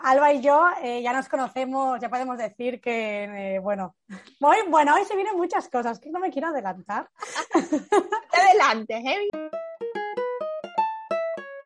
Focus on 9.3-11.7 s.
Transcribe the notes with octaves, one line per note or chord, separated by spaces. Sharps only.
D#4
E5
A#4
G#4
B4
D#5
F5
A5
E5
C#5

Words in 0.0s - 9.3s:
Alba y yo eh, ya nos conocemos, ya podemos decir que, bueno, hoy, bueno, hoy se vienen muchas cosas, que no me quiero adelantar. Te adelantes, ¿eh?